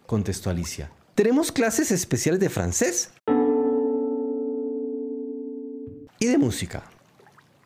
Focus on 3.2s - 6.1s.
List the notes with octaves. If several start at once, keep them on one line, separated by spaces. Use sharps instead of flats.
B3 C#4 D4 A4